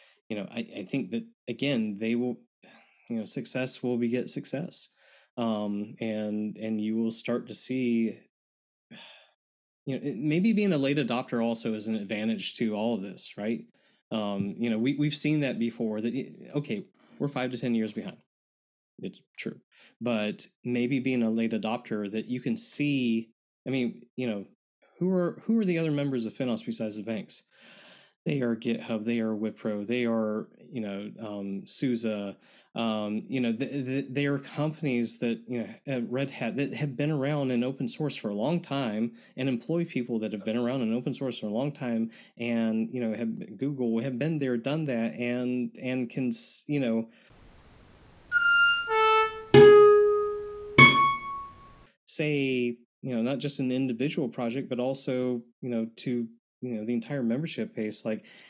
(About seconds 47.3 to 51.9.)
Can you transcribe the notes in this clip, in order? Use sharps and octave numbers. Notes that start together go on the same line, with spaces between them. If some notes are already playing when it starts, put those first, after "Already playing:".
F6
A4
G#4
C#6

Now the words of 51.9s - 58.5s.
say you know not just an individual project but also you know to you know the entire membership base like